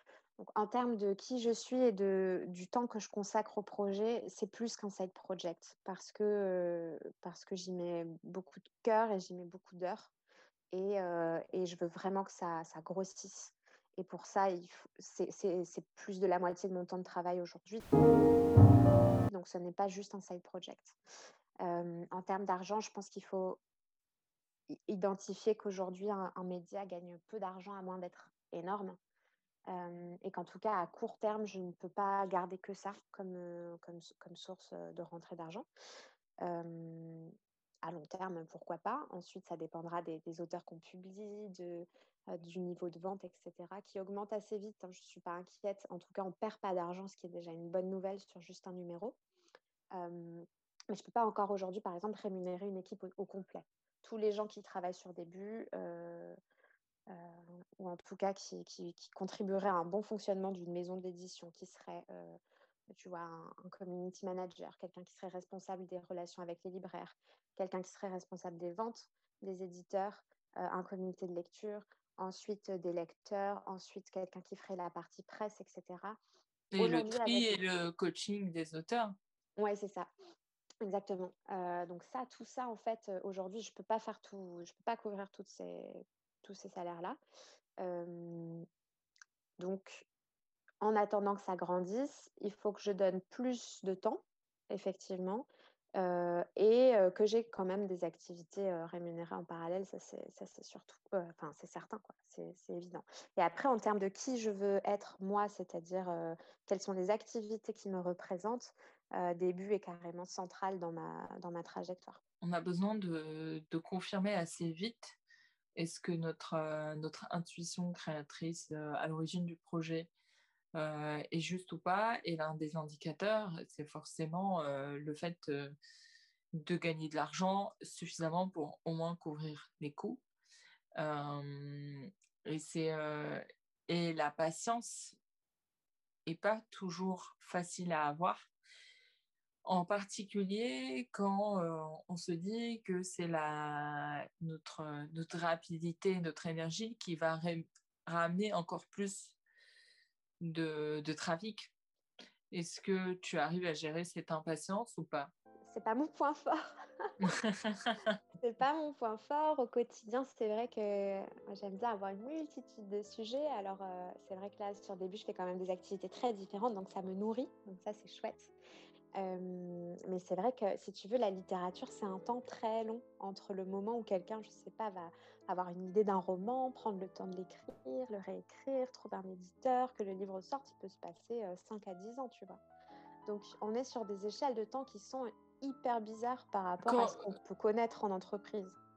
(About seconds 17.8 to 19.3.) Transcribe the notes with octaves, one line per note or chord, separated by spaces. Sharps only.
F2 D#3 A#3 G#4
A#4
A#4
A#1 A#2 G3 C4
D5